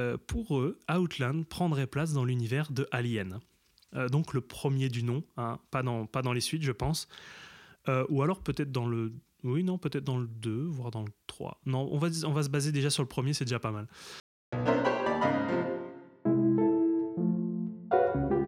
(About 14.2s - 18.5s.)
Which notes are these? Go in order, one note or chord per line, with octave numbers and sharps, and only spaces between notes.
B1
B3 C#4 D4 A#4 C5 E5
G4 C5 C#5 G5 B5
D#2 D5 B5
G#2 C#3 A#3 D#5 F5 B5
C3 F3
C3 G#3 E4
E4 A4
F3 A3
F#4 G#4 B4 C#5 F5 F#5
C#2 C#3
C#3 G#3 F4 G4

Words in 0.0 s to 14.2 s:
Pour eux, Outland prendrait place dans l'univers de Alien. Donc le premier du nom, hein, pas, dans, pas dans les suites, je pense. Ou alors peut-être dans le. Oui, non, peut-être dans le 2, voire dans le 3. Non, on va, on va se baser déjà sur le premier, c'est déjà pas mal.